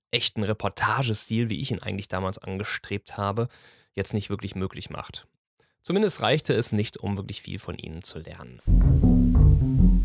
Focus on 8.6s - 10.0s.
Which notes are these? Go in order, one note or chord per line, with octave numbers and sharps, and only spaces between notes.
F#1 F2 B2
A#1 E2 A#2 C#3
D#1 G#2 F3 B3
E1 C2 G2 D3
C3
F1 F2 F#3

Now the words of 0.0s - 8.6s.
echten Reportagestil, wie ich ihn eigentlich damals angestrebt habe, jetzt nicht wirklich möglich macht. Zumindest reichte es nicht, um wirklich viel von ihnen zu lernen.